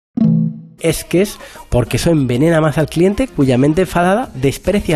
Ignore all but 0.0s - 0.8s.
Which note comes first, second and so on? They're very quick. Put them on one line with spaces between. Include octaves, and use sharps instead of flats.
B3 A3 E3 C3